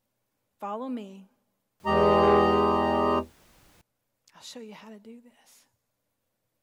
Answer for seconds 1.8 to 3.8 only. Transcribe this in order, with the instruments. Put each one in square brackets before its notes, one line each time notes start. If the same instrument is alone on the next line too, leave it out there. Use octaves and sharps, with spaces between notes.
[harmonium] E2 G#3 G4 D#5 A#5